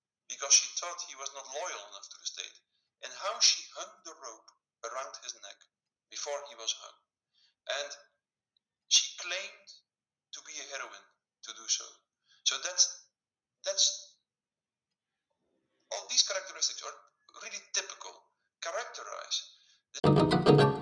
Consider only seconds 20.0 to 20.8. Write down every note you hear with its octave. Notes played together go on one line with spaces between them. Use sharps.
D2 G2 D#4
E2 C3 D#4
A#1 F#5 B5 C6
B2 D3 G#3 A#3 C#4 D#4
C#3 G#3 C#5 G5 A5 D6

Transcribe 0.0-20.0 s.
because she thought he was not loyal enough to the state, and how she hung the rope around his neck before he was hung. And she claimed to be a heroine to do so. So that's that's all these characteristics are really typical, characterize the